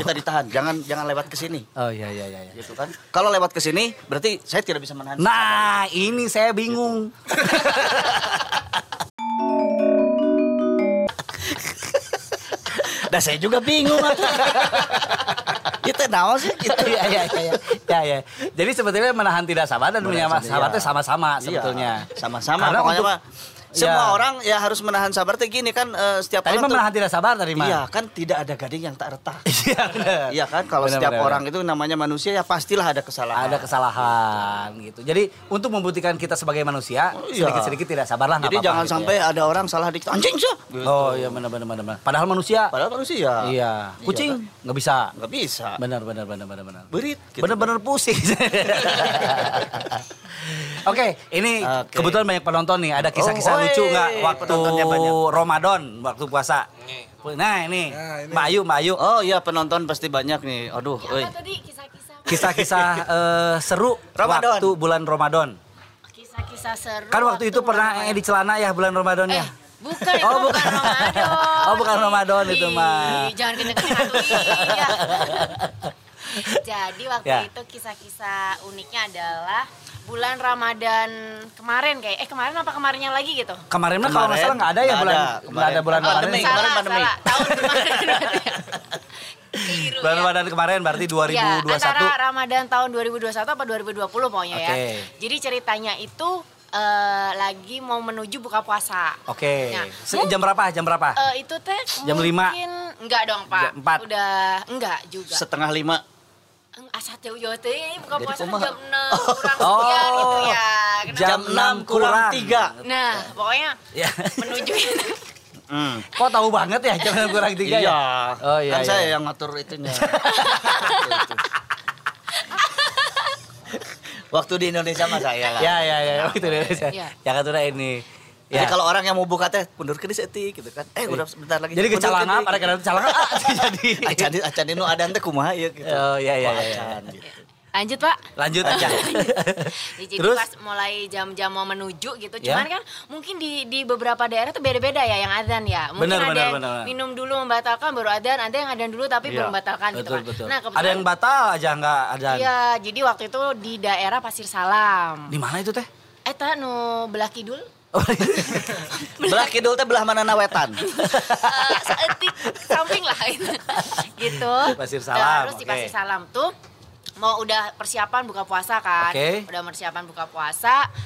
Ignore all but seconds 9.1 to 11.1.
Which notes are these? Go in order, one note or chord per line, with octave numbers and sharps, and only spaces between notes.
A#3 A5
A5
C#4 F#4 E5
D#5
A3 D5
E5
C#4 F#4 D#5
B3
D4 F#4
B3
D#4 F#4
G#3 D5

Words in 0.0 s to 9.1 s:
kita ditahan, jangan jangan lewat ke sini, Oh iya iya iya. iya. gitu kan? Kalau lewat ke sini, berarti saya tidak bisa menahan. Nah, ini saya bingung.